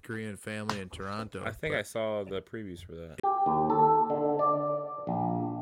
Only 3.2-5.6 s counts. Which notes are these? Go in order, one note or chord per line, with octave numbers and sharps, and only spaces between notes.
G4
D#2
A4
D3
D5
A#1